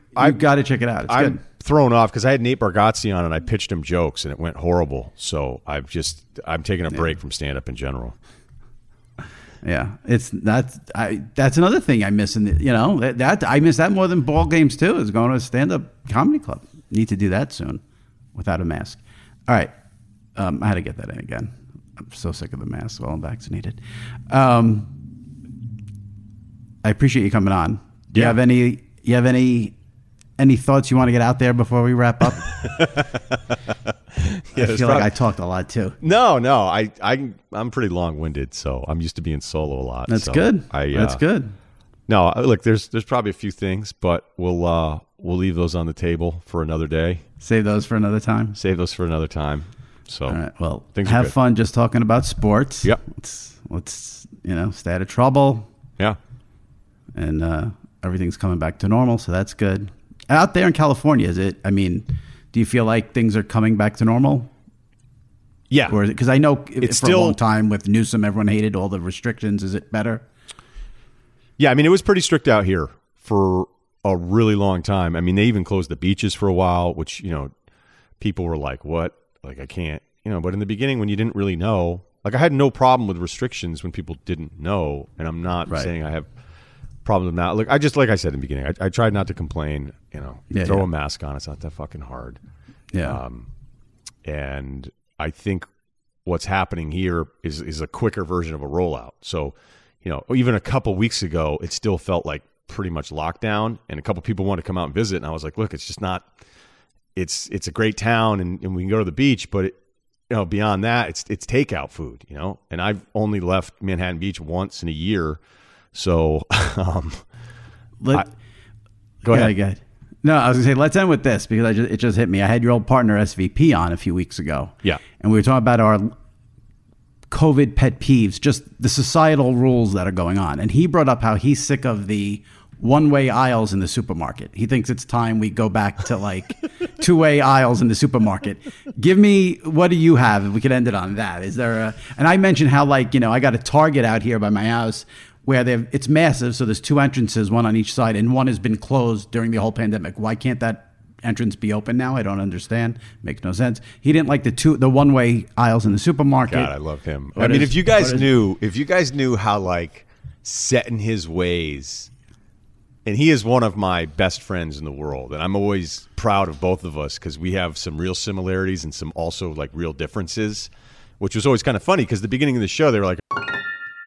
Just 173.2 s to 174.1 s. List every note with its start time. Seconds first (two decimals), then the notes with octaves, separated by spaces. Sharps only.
173.31 C#6
173.37 F6
173.42 D#7
173.48 A#6
173.54 A6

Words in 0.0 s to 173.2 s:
I've got to check it out. It's I'm good. thrown off because I had Nate Bargatze on and I pitched him jokes and it went horrible. So I've just I'm taking a break from stand up in general. Yeah, it's that's I that's another thing I miss in the, you know that, that I miss that more than ball games too. Is going to a stand up comedy club. Need to do that soon, without a mask. All right, um, I had to get that in again. I'm so sick of the mask. Well, I'm vaccinated. Um, I appreciate you coming on. Do you have any? You have any? Any thoughts you want to get out there before we wrap up? yeah, I feel like I talked a lot too. No, no, I, I, I'm pretty long winded, so I'm used to being solo a lot. That's so good. I, uh, That's good. No, look, there's there's probably a few things, but we'll uh, we'll leave those on the table for another day. Save those for another time. Save those for another time. So, right. Well, have fun just talking about sports. Yep. Let's let's you know stay out of trouble. Yeah. And uh, everything's coming back to normal, so that's good. Out there in California, is it? I mean, do you feel like things are coming back to normal? Yeah, because I know it's for still, a long time with Newsom, everyone hated all the restrictions. Is it better? Yeah, I mean, it was pretty strict out here for a really long time. I mean, they even closed the beaches for a while, which you know, people were like, "What? Like, I can't." You know, but in the beginning, when you didn't really know, like, I had no problem with restrictions when people didn't know, and I'm not right. saying I have problem now. Look, I just like I said in the beginning, I, I tried not to complain. You know, yeah, throw yeah. a mask on. It's not that fucking hard. Yeah. Um, and I think what's happening here is is a quicker version of a rollout. So, you know, even a couple weeks ago, it still felt like pretty much lockdown, and a couple people wanted to come out and visit, and I was like, look, it's just not. it's it's a great town and, and we can go to the beach, but it, you know beyond that, it's it's takeout food. You know, and I've only left Manhattan Beach once in a year, so um, Let, I- go yeah, ahead. ahead. No, I was gonna say let's end with this because I just, it just hit me. I had your old partner SVP on a few weeks ago. Yeah. and we were talking about our COVID pet peeves, just the societal rules that are going on, and he brought up how he's sick of the one-way aisles in the supermarket. He thinks it's time we go back to like two-way aisles in the supermarket. Give me what do you have? If we could end it on that, is there a? And I mentioned how like you know I got a Target out here by my house where it's massive, so there's two entrances, one on each side, and one has been closed during the whole pandemic. Why can't that entrance be open now? I don't understand. Makes no sense. He didn't like the two the one way aisles in the supermarket. God, I love him. I What mean, is- if you guys is- knew, if you guys knew how like set in his ways, and he is one of my best friends in the world, and I'm always proud of both of us because we have some real similarities and some also like real differences. Which was always kind of funny because the beginning of the show they were like,